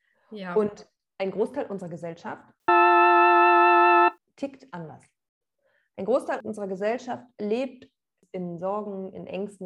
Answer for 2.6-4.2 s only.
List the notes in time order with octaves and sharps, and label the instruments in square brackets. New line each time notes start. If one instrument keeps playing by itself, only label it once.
[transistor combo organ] F4 A5 E6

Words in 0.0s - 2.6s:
Ja. Und ein Großteil unserer Gesellschaft